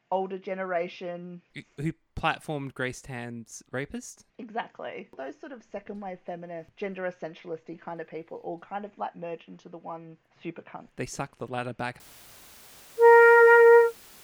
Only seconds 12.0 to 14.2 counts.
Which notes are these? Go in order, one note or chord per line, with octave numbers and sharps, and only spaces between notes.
A#4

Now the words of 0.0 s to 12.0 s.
older generation. Who platformed Grace Tame's rapist? Exactly. Those sort of second wave feminist, gender essentialisty kind of people all kind of like merge into the one super cunt. They suck the ladder back